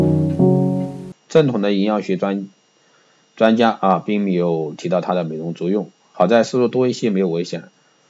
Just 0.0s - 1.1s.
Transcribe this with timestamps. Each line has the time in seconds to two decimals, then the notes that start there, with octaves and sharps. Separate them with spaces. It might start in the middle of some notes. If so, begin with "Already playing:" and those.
Already playing: F#2 D#3 F#3 C#4
0.39 C#3 F#3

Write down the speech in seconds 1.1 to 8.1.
正统的营养学专。专家啊，并没有提到它的美容作用。好在摄入多一些没有危险。